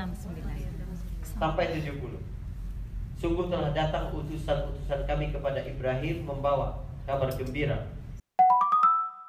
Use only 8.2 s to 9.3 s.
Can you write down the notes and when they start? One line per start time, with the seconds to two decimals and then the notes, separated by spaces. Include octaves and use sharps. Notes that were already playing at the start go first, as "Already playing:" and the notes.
8.39 F#5
8.50 B5
8.61 D6
8.72 D#6
8.83 E6